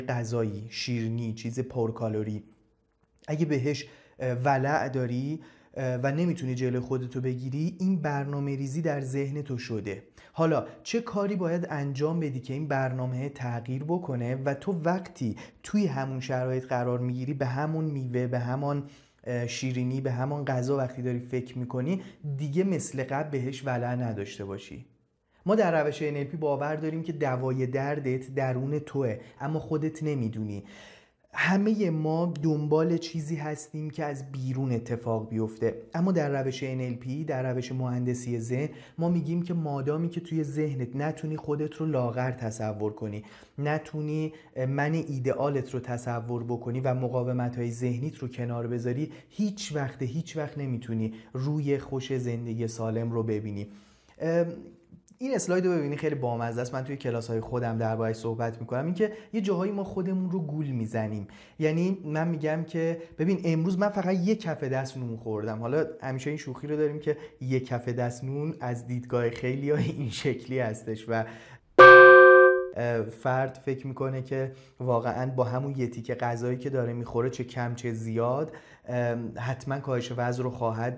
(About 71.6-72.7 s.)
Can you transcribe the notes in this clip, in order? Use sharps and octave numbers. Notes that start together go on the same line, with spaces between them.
F#4 C5 D6 G6